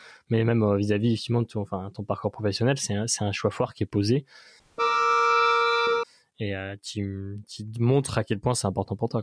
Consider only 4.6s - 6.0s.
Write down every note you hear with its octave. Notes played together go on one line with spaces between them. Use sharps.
A#4 D6 E6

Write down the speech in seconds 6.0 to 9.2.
et euh, tu, tu montres à quel point c'est important pour toi.